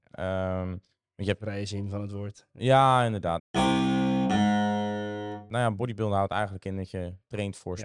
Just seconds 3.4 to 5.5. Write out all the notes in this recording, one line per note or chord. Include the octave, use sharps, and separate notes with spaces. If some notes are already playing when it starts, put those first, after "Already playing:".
C2 C3 D6
G#2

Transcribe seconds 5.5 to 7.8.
Nou ja, bodybuilden houdt eigenlijk in dat je traint voor Ja.